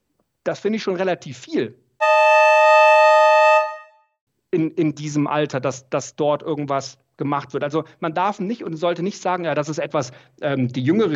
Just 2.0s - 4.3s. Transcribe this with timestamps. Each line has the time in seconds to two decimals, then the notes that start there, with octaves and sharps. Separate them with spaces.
2.01 D#5 A5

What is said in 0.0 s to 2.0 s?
das finde ich schon relativ viel